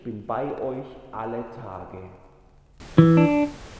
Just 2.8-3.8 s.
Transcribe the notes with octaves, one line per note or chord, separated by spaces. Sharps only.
E3
D4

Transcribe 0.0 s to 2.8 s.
bin bei euch alle Tage.